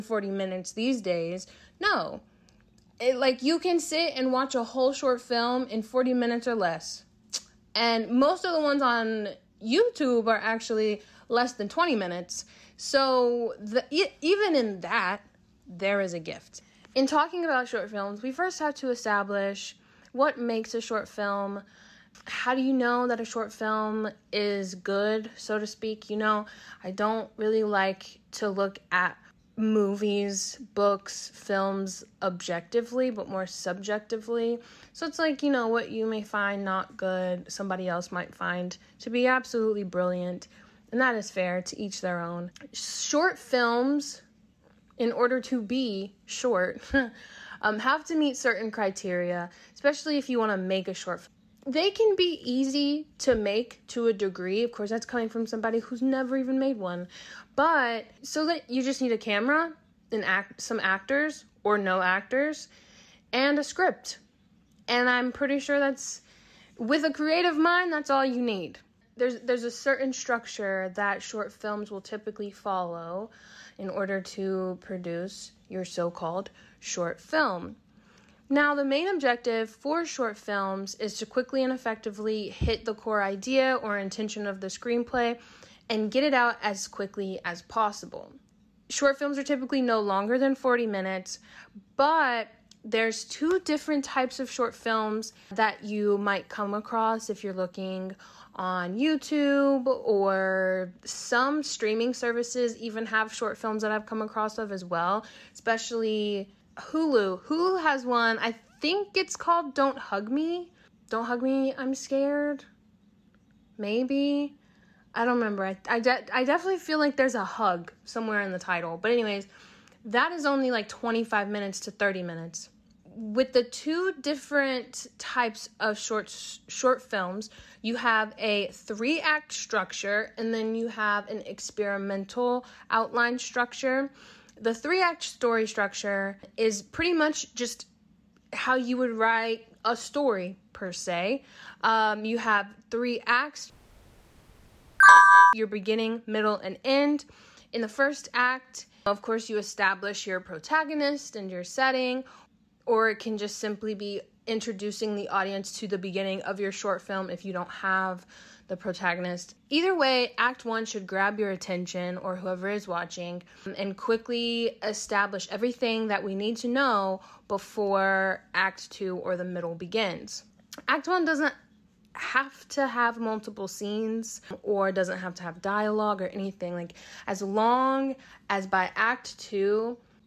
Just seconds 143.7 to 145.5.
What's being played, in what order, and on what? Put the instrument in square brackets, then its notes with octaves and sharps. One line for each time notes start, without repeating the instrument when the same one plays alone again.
[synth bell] G6
D6
G#6
B5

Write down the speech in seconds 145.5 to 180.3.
your beginning, middle, and end. In the first act, of course, you establish your protagonist and your setting, or it can just simply be introducing the audience to the beginning of your short film if you don't have the protagonist. Either way, Act 1 should grab your attention or whoever is watching um, and quickly establish everything that we need to know before Act 2 or the middle begins. Act 1 doesn't have to have multiple scenes or doesn't have to have dialogue or anything like as long as by act 2